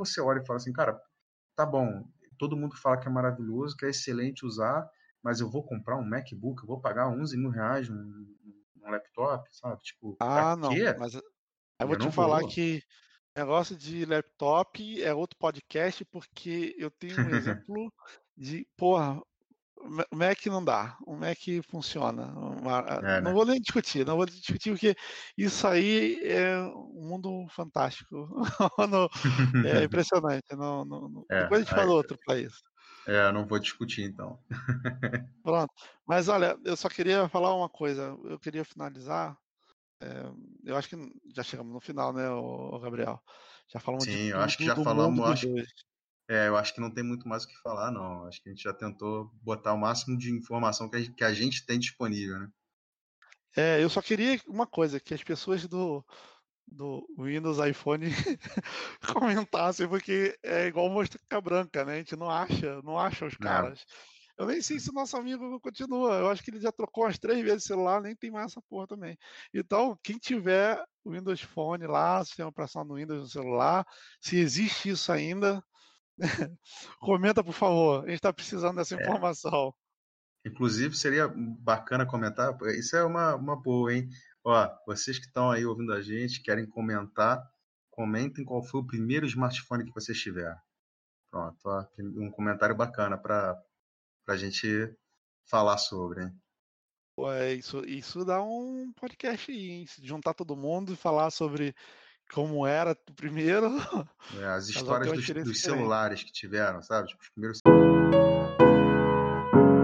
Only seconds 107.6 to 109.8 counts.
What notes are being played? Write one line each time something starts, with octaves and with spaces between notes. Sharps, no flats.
E2 C#3 E3 G#3 B4
C#5
E2 C#3 G#3 B4
F#2 C#3 G#3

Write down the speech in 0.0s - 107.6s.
você olha e fala assim, cara, tá bom, todo mundo fala que é maravilhoso, que é excelente usar, mas eu vou comprar um MacBook, eu vou pagar 11 mil reais num laptop, sabe? Tipo, ah, não, quê? mas eu, eu vou te falar vou. que negócio de laptop é outro podcast, porque eu tenho um exemplo de, porra, o Mac não dá, o Mac funciona. É, não né? vou nem discutir, não vou discutir porque isso aí é um mundo fantástico. é impressionante. Não, não, é, depois a gente fala outro para isso. É, não vou discutir então. Pronto. Mas olha, eu só queria falar uma coisa. Eu queria finalizar. É, eu acho que já chegamos no final, né, Gabriel? Já falamos Sim, de, eu acho que já falamos. Acho, é, eu acho que não tem muito mais o que falar, não. Acho que a gente já tentou botar o máximo de informação que a gente, que a gente tem disponível, né? É, eu só queria uma coisa, que as pessoas do, do Windows iPhone comentassem, porque é igual mosca branca, né? A gente não acha, não acha os caras. Eu nem sei se o nosso amigo continua. Eu acho que ele já trocou umas três vezes o celular, nem tem mais essa porra também. Então, quem tiver o Windows Phone lá, sistema operacional no Windows no celular, se existe isso ainda, comenta, por favor. A gente está precisando dessa é. informação. Inclusive, seria bacana comentar. Isso é uma, uma boa, hein? Ó, vocês que estão aí ouvindo a gente, querem comentar, comentem qual foi o primeiro smartphone que vocês tiveram. Pronto, ó, um comentário bacana para a gente falar sobre, hein? É, isso, isso dá um podcast aí, hein? juntar todo mundo e falar sobre como era o primeiro. É, as histórias dos, dos celulares que tiveram, sabe? Tipo, os primeiros